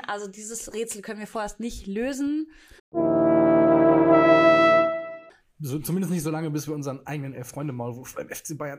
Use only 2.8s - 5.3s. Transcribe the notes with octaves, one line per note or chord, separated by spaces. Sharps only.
A#1 D#2 E4
E5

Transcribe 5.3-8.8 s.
So, zumindest nicht so lange, bis wir unseren eigenen elf Freunde Maulwurf beim FC Bayern